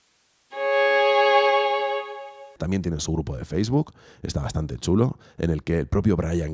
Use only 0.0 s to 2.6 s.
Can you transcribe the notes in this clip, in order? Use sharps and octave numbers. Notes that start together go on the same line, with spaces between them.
G#4 C#5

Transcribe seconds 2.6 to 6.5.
También tiene su grupo de Facebook, está bastante chulo, en el que el propio Brian